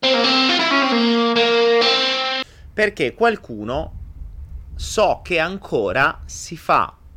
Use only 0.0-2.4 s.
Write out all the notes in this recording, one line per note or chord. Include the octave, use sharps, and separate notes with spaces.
C4
A#3
C4
F4
E4
C#4
C4
A#3
A#3
C4